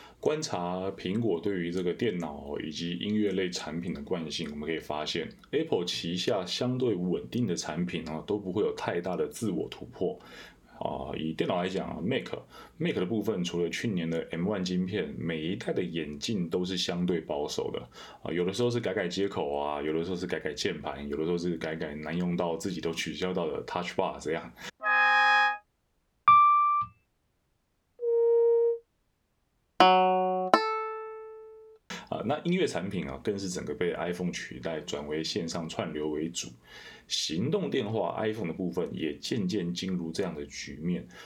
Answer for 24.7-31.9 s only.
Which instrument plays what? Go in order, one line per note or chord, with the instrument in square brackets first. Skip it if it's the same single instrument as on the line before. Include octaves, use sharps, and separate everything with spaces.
[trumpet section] C4 D#5 G#5
[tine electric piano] D6
[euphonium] A#4
[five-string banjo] F#3
A4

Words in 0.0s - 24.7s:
观察苹果对于这个电脑以及音乐类产品的惯性，我们可以发现，Apple 旗下相对稳定的产品啊，都不会有太大的自我突破。啊，以电脑来讲啊，Mac，Mac 的部分除了去年的 M1 晶片，每一代的眼镜都是相对保守的 啊，有的时候是改改接口啊，有的时候是改改键盘，有的时候是改改难用到自己都取消到的 Touch Bar 这样